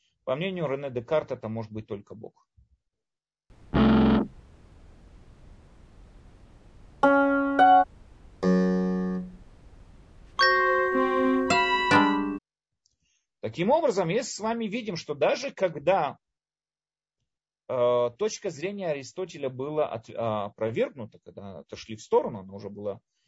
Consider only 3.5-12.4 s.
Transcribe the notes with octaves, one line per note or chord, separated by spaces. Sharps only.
C2 E3 A3
C#4
F#5
F#2
F#4 C5 C#6 G6 A#6
C4
F5 B5 E7
G3 G#3 D4